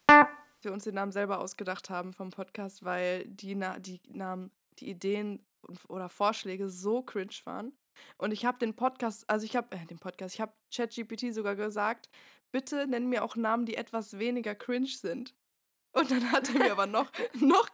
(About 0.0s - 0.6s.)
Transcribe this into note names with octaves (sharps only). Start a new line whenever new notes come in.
D4